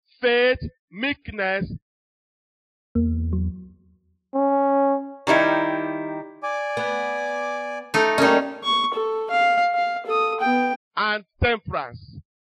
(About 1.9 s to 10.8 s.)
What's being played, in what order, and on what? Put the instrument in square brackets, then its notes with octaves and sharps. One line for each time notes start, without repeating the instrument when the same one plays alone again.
[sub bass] E2 [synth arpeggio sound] A#3
[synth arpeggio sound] F#3
[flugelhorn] C#4
[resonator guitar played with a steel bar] D#3 G3 D#4 E4
[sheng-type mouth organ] D5 G#5 D6
[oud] B3
[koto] A3 D#4
[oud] G3 A#3 D#5 [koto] C#4 D#4
[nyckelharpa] C#6
A4
F5
F5
A4 D#6
B3 G5